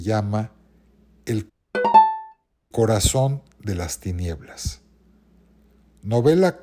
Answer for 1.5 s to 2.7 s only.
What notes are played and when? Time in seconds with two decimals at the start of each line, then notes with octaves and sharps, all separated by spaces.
1.75 B4
1.84 A#5
1.94 A5